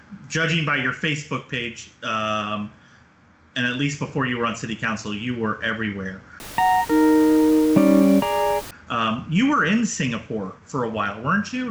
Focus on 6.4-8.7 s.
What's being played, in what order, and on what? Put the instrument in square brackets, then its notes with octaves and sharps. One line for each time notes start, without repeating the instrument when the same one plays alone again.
[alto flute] F#5 [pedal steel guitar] A#5
[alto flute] D#4 [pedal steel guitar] A#4
[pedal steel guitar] G3 C#4 D5
G#4 D5 A#5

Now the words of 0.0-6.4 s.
judging by your Facebook page, um, and at least before you were on city council, you were everywhere.